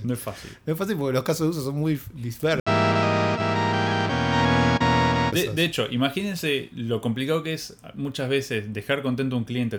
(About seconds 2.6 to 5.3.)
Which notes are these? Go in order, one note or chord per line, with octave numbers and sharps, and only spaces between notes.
G#2 E3 G3 A#3 E5
E5
D#5
G#2 E3 G3 A#3 E5
A#5
G5
G#5
G5
E2 B2 A#3 C#4 G5
A#5
G#5
E2 B2 A#3 C#4 A#5
A#5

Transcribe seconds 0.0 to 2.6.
No es fácil. No es fácil porque los casos de uso son muy dispersos.